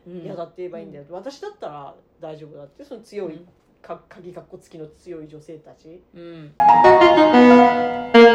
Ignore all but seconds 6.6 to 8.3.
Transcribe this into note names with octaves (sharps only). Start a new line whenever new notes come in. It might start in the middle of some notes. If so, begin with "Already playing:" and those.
Already playing: F5 G#5
A#5
F#4 D#5
F4
D#4
B3
F5
A#3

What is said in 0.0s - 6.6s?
うん。嫌、だって言えばいいんだよ、私だったら大丈夫だって。その強い、うん。か鍵かっこつきの強い女性たちうん。